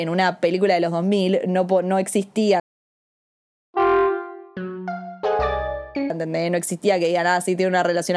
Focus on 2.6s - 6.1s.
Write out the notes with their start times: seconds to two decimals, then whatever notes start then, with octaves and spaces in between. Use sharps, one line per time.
3.76 F4 G4
4.57 F#3
4.88 F5
5.23 G#4 A4 C5 D#5 F#5 G#5
5.39 C2 D5 D#5 G#5 D6 A6
5.95 C#4 C#7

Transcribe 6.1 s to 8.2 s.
¿entendés? No existía que digan, ah, sí, tiene una relación